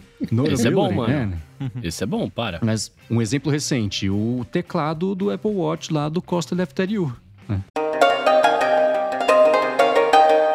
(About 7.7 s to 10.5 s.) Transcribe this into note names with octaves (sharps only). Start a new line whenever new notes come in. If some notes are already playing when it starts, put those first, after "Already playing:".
D#3
C3
C#5 F5
C3
C3 D#5 G5
D#3 F5 G#5
C3 D#5 G5
G3
G3
C3
F5
C3 C5 D#5
D#3
G#4 C5
C3
D#3 C#5 F5
D#3 A#4 C#5
D#3 D#5 G5
D#3